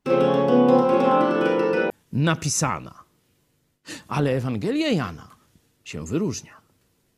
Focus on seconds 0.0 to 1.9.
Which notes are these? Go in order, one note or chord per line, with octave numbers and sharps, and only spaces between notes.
C#3 F3 A3 C4
C#4
C#4
B3
C4
C4
C3 F3 A3 C#4
C4
D4
E4
A4
A#4 B4
A4
G3 A#3 B4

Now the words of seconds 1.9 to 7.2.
napisana. Ale Ewangelia Jana się wyróżnia.